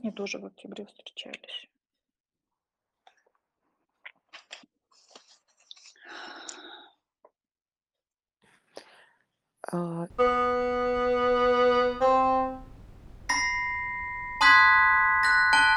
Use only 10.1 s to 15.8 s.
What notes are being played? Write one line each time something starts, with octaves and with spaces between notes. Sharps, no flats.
B3
C4
B5 A#6 C7
A5 C6 D#6 F#6 G#6 B6
F#6 A#6
A5 F#6 D7 G7